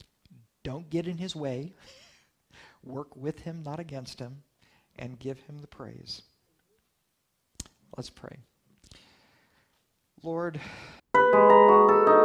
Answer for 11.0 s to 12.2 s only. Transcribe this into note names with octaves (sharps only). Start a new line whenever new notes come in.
B4
G#3
A#5
F#4
A4
D#4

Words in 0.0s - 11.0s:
don't get in His way. Work with Him, not against Him, and give Him the praise. Let's pray. Lord,